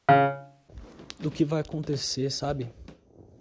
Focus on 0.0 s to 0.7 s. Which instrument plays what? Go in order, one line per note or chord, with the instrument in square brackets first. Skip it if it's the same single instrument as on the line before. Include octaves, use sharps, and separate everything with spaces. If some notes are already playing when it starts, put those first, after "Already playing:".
[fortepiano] C#3 [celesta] F5